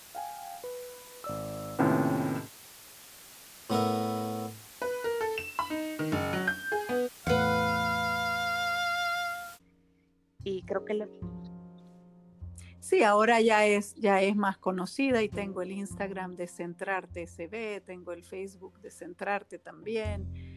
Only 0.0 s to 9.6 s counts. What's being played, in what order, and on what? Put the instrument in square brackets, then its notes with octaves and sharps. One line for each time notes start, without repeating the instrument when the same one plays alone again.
[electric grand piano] F5 G5 G#5
B4
G#1 D5 E6
[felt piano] D#2 A2 C3 [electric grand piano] C#4 F4 B4
[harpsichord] A2 B3 A#4 E5
[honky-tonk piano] B4
A#4
A4
E7
B5
D#4
D#3
F#1
F#3
G6
G#4
B3
[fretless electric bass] E2 A2 [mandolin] B4 F#5 [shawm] F5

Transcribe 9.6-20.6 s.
y creo que le... Sí, ahora ya es, ya es más conocida y tengo el Instagram de Centrarte SB, tengo el Facebook de Centrarte también.